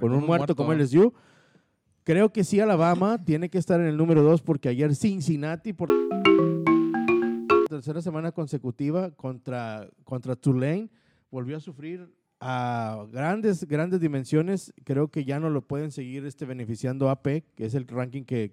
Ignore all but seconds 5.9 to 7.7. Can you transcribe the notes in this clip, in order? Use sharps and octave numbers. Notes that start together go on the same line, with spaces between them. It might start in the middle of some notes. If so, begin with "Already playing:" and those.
Already playing: C4 F4 G#4
G3
E4 G4
E3
A#3 E4
A#3
F4
A#3
C#4 F4 G#4